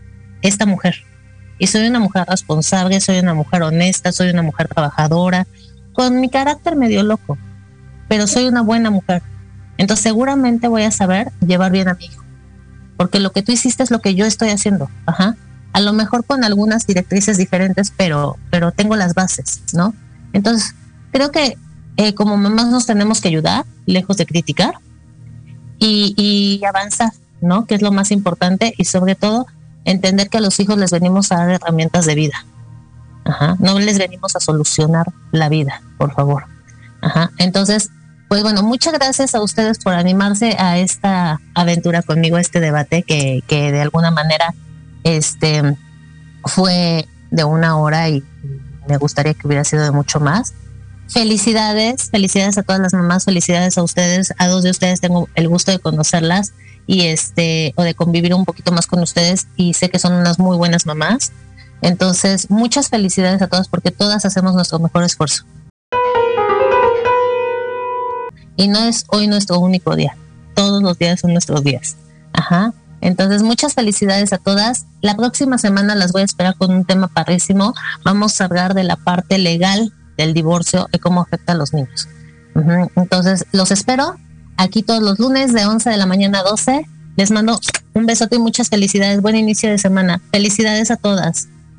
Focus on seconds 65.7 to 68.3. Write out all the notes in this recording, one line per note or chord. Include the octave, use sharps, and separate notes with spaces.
B4
A#4
G#4
G4
C5
B4
A#4
B4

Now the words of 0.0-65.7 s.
esta mujer. Y soy una mujer responsable, soy una mujer honesta, soy una mujer trabajadora, con mi carácter medio loco, pero soy una buena mujer. Entonces seguramente voy a saber llevar bien a mi hijo, porque lo que tú hiciste es lo que yo estoy haciendo. Ajá. A lo mejor con algunas directrices diferentes, pero, pero tengo las bases, ¿no? Entonces, creo que eh, como mamás nos tenemos que ayudar, lejos de criticar, y, avanzar, ¿no? Que es lo más importante, y sobre todo entender que a los hijos les venimos a dar herramientas de vida. Ajá. No les venimos a solucionar la vida, por favor. Ajá. Entonces, pues bueno, muchas gracias a ustedes por animarse a esta aventura conmigo, este debate que, que de alguna manera este fue de una hora y me gustaría que hubiera sido de mucho más. Felicidades, felicidades a todas las mamás, felicidades a ustedes, a dos de ustedes tengo el gusto de conocerlas y este o de convivir un poquito más con ustedes y sé que son unas muy buenas mamás. Entonces, muchas felicidades a todas porque todas hacemos nuestro mejor esfuerzo.